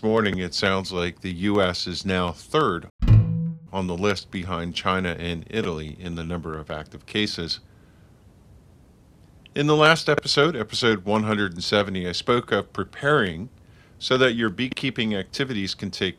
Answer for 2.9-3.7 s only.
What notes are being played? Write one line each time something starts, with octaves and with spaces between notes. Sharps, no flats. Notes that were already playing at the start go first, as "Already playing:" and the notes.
A#3
A2
E3